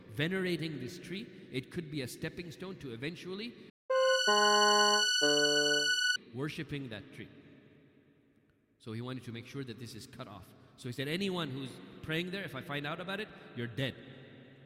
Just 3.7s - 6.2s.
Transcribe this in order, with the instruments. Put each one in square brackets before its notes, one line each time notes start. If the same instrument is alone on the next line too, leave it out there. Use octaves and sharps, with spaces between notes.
[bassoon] C5 [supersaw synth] F#6
[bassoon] G#3
D3